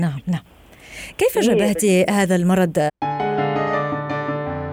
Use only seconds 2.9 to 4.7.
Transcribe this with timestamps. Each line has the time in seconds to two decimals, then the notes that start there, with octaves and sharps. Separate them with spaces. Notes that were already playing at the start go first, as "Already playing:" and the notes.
3.02 D3 G#5
3.20 G#3 F#5
3.38 D3 F5
3.55 D3 D#5
3.67 D#5
3.73 D3 D5
3.92 D3
4.10 D3 D5
4.28 D3
4.46 F2